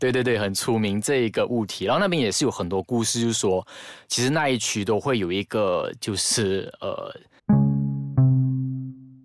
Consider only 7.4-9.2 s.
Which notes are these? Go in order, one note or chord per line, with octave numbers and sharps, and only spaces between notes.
C#3 G#3
C3